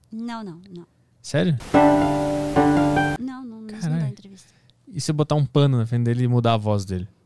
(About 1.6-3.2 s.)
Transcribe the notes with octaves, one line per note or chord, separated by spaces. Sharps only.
D3 G3 D4 E5
F5
D3 G3 D4
F5
G5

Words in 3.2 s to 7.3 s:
Não, não, não, não dá entrevista. E se eu botar um pano na frente dele e mudar a voz dele?